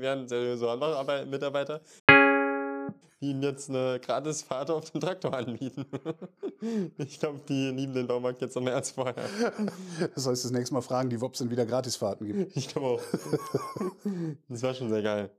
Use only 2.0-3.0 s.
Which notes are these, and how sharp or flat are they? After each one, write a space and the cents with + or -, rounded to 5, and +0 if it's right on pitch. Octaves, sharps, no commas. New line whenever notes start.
C#4 +0 G#4 -10